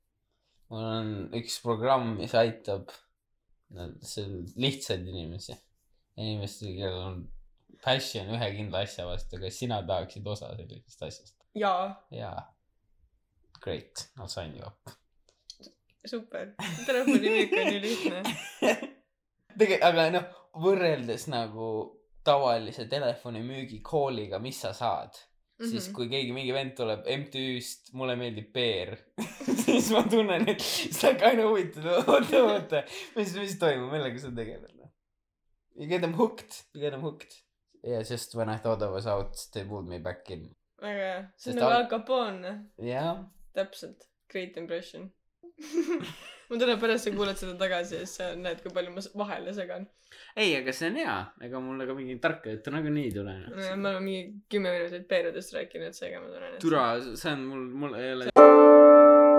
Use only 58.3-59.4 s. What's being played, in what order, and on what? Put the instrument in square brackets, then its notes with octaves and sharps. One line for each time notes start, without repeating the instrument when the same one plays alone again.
[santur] C4 D4 A4